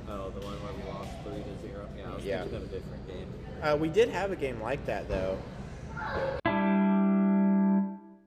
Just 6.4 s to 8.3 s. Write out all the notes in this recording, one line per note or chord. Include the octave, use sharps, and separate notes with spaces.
G3 D4 E4